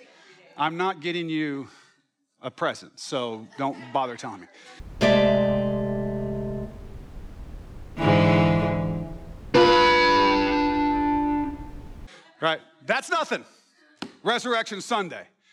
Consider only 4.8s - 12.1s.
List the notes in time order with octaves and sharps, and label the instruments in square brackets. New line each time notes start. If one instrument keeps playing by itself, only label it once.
[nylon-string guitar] C3 G#3 A3 G4 D5 E5
[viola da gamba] G#2 D3 E3
[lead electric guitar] D4 B5 [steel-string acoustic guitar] F4 B4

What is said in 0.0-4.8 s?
I'm not getting you a present, so don't bother telling me.